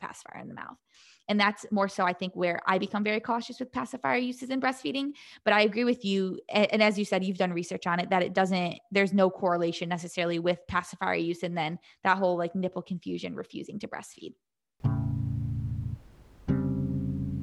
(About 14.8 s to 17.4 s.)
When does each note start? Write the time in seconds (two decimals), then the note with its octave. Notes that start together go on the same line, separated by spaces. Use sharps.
14.84 E1 A2 C#3
16.48 F1 C#3 G3 C4